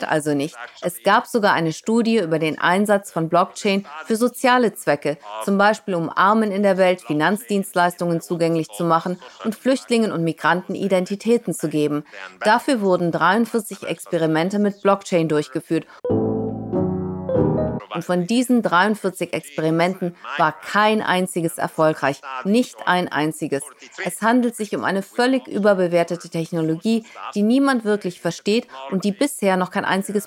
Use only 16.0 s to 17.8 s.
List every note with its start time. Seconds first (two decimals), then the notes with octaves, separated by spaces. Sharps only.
16.05 B4
16.10 A1 A2 G3 C4 A4
16.73 F#2 D#3 F#3
17.29 C5
17.34 E1 D#2 D#3 G3 B4
17.58 D#5